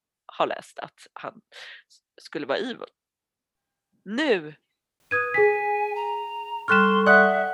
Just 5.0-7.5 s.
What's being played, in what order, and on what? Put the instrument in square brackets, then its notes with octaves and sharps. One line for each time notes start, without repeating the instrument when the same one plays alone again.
[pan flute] B4 [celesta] D#6 G#6 D#7
[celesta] G#4 B6 [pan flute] G#5
[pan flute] A#5
[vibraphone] G3 A4 C#6 [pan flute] C6 [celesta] F6 F#6 E7
[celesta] D5 D#6 [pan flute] E5 [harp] F#5 F#6